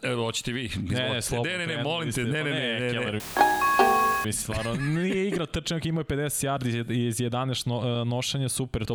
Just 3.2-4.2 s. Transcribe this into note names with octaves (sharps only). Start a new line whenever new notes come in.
F#3 D#4 G#5 G#6
C#6
A3 B3 G4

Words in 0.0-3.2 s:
Evo, hoćete vi? Ne, ne, slobodno. ne, ne, ne, molim te, ne, ne, ne, ne, Keller, ne.